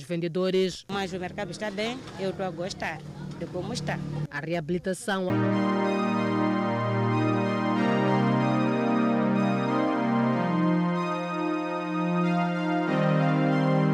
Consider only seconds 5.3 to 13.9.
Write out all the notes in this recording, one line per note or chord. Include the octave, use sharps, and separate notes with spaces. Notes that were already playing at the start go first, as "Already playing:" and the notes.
Already playing: A#2 G3 D#4
C6
D#6
C6
D#6
C6
C3 G3 A#3 D#4 A#5
C6
D#6
D#6
C6
F3 D#4
D#6
F5
F5
D#3 G3 C4 D#5
F5
C6